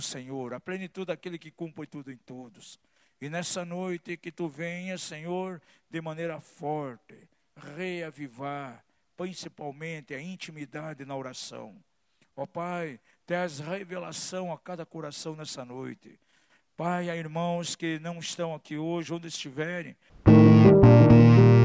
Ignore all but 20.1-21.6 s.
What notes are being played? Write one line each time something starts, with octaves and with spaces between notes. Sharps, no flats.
A2 D#3 A3
D#3
G3
A#2 A#3 D4
D#3
A#2 A#3
D#3
G3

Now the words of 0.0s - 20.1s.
Senhor, a plenitude daquele que cumpre tudo em todos. E nessa noite que Tu venhas, Senhor, de maneira forte, reavivar, principalmente a intimidade na oração. Ó Pai, traz revelação a cada coração nessa noite. Pai, há irmãos que não estão aqui hoje, onde estiverem,